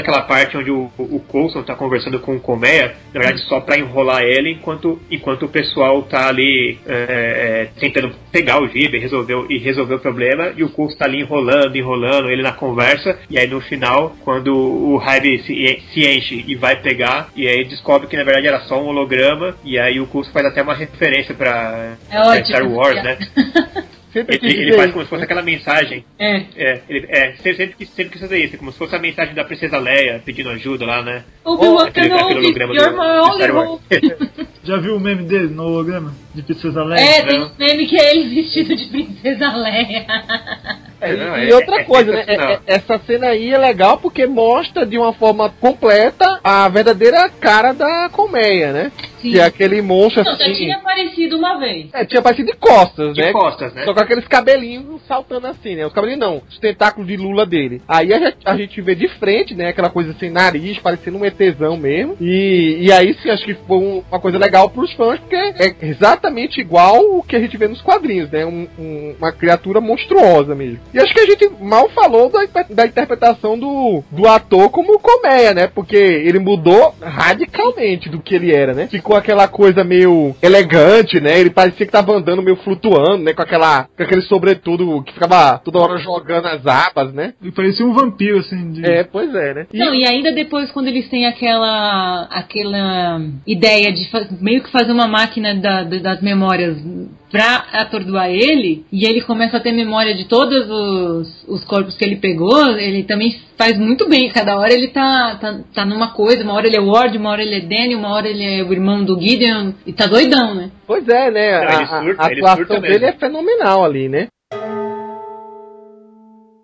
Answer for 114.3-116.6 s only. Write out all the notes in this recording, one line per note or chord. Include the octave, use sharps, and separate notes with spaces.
A3 G#4 E5